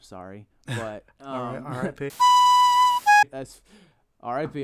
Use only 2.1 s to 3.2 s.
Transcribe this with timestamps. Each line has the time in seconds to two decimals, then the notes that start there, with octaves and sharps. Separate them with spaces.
2.20 B5
3.06 G#5